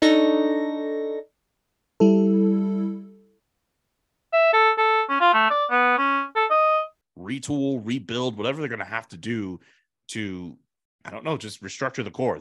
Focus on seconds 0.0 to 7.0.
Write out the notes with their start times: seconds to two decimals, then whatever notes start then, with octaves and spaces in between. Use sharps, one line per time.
0.02 D4 D#4 A4 C#6 A#6
2.00 G3 E4 A4
4.33 E5
4.53 A4
4.78 A4
5.09 C#4
5.21 F4
5.33 A3
5.50 D5
5.71 B3
5.98 C#4
6.35 A4
6.50 D#5